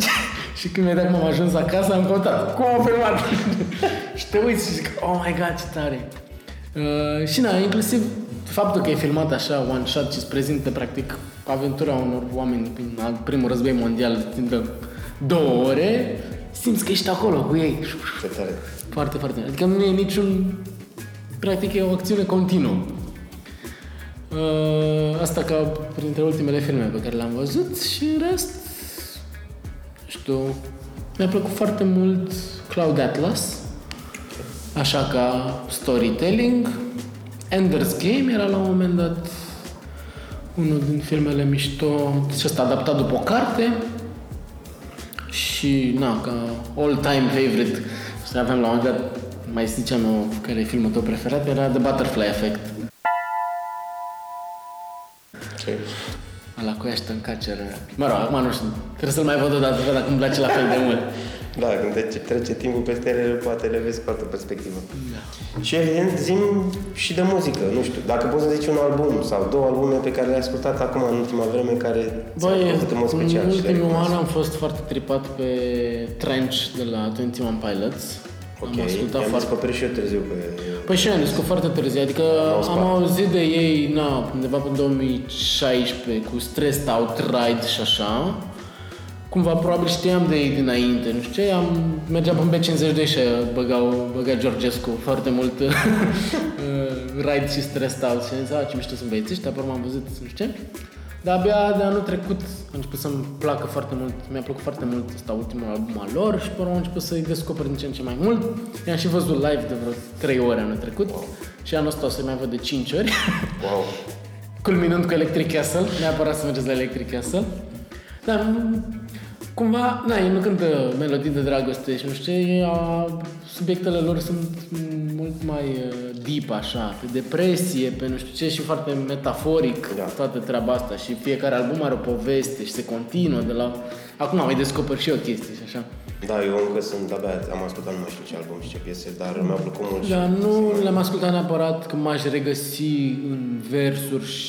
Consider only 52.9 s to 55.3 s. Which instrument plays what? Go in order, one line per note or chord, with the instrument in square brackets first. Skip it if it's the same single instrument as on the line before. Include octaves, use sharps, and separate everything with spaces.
[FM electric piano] F5 A5 B5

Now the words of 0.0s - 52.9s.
ce. Și când mi-a dat cum am ajuns acasă, am căutat, cum au filmat? și te uiți și zic, oh my god, ce tare. Uh, și na, inclusiv faptul că e filmat așa, one shot și îți prezintă practic aventura unor oameni prin al primul război mondial timp de două ore, simți că ești acolo cu ei. Ce tare. Foarte, foarte. Adică nu e niciun... Practic e o acțiune continuă. Uh, Asta ca printre ultimele filme pe care le-am văzut și în rest, nu știu, mi-a plăcut foarte mult Cloud Atlas, așa ca storytelling. Ender's Game era la un moment dat unul din filmele mișto și ăsta adaptat după o carte și, na, ca all-time favorite, să aveam la un moment dat, mai ziceam eu care e filmul tău preferat, era The Butterfly Effect.